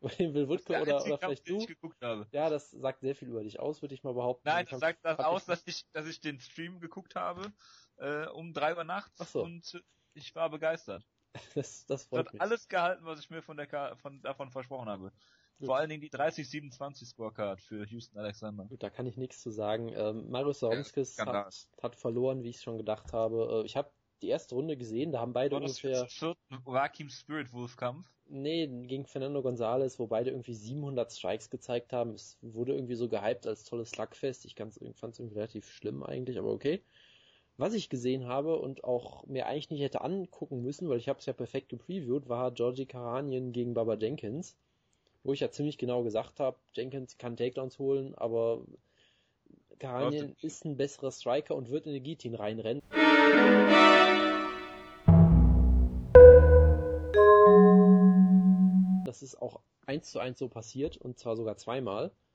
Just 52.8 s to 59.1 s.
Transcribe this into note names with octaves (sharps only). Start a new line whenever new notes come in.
D4 D#4 A4 A#4
G#3 B3 D4
D#4 F#4 D5 E5
F#2 E3
B1
D#2 B4
G#4 D#5 C6
F#3